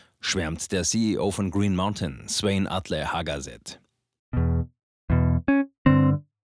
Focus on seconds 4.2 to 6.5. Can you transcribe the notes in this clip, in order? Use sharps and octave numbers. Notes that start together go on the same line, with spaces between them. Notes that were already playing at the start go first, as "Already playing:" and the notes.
E2 B2
E2 B2
C#4
G2 D3 C4